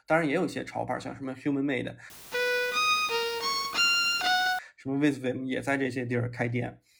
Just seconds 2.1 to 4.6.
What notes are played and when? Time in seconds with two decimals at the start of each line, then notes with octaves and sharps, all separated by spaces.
2.32 B4
2.73 D#6
3.11 A#4
3.42 C#6
3.75 F6
4.23 F#5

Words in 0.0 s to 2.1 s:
当然也有一些潮牌，像什么 Human Made、